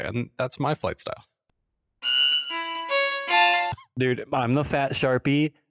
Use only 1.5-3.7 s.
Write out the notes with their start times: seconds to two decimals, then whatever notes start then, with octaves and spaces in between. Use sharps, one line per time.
2.03 F6 F#6
2.50 E4
2.89 C#5
3.27 F4 A5